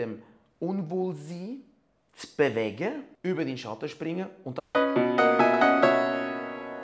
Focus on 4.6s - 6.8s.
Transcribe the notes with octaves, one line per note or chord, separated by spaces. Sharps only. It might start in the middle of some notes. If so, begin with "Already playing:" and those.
C#4 B4 D#5
B2
A#3 D#5 F#5
B2 E5 G#5
E5
C#4 D#5 F#5
B2 C#5 E5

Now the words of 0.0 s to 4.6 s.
dem Unwohlsein zu bewegen, über den Schatten springen und